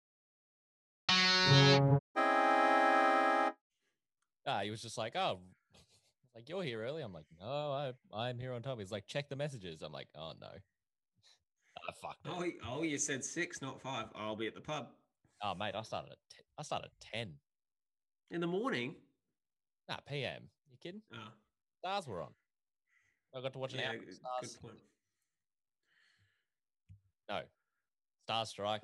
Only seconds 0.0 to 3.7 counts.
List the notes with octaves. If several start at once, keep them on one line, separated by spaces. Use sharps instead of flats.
F#3
C#3
C4 C#4 E4 G#4 D#5 G5